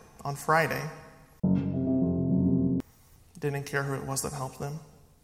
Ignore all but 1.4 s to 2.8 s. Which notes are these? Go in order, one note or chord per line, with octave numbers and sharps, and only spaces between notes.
F#1
F#1
C3
C3
F2
C3
F#1
C3